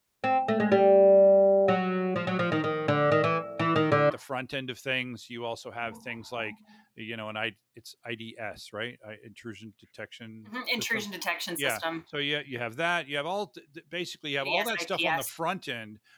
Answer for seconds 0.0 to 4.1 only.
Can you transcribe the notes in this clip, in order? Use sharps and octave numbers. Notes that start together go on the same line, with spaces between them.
C4
A3
G#3
G3
F#3
F3
F#3
F3
D#3
D#3
D3
D#3
E3
E3
D#3
D3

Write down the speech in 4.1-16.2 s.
the front end of things. You also have things like you know, and I it's IDS, right? I, intrusion detection. Mhm, system. Intrusion detection Yeah. system. So yeah, you have that. You have all basically you have all that stuff on the front end.